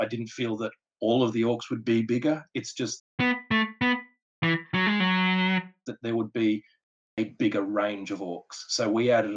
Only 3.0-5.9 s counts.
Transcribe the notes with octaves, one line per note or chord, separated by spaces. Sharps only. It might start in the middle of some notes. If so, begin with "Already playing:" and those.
B3
A3
B3
E3
F#3
G#3
F#3